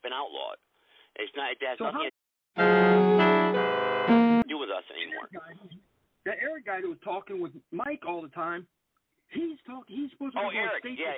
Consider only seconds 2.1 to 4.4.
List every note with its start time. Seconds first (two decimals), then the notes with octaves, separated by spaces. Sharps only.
2.59 F3 F#3 G#3 G#4 F5
3.18 D4 E4
3.54 G#2 C3 B4
4.08 A#3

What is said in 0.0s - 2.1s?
been outlawed. It's not. It has So nothing